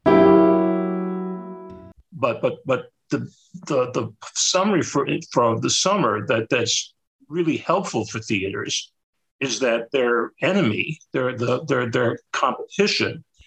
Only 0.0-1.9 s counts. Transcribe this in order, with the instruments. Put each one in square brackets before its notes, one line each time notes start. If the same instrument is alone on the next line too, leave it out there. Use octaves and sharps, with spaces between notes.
[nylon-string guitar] F#3 A#3 G4 [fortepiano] E4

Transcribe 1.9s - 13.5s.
But but but the the, the summary for for the summer that that's really helpful for theaters is that their enemy, their the, their their competition,